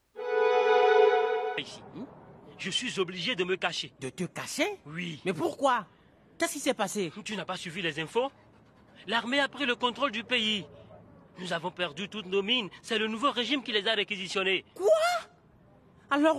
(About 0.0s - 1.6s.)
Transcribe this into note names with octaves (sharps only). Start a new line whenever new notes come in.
G#4 A4 B4 F#5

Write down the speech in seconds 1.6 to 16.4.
ici. Hmm? Je suis obligé de me cacher. De te cacher? Oui. Mais pourquoi? Qu'est-ce qui s'est passé? Tu n'as pas suivi les infos? L'armée a pris le contrôle du pays. Nous avons perdu toutes nos mines. C'est le nouveau régime qui les a réquisitionnées. Quoi? Alors